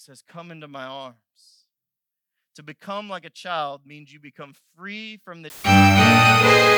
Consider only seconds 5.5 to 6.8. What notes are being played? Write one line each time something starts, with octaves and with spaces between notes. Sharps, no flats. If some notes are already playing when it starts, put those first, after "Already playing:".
G2 G5 E6
A#2 A4 D#5 F#5 G5 D#6
G#4 B4 C5 D#5 G#5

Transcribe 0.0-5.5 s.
says, Come into my arms. To become like a child means you become free from the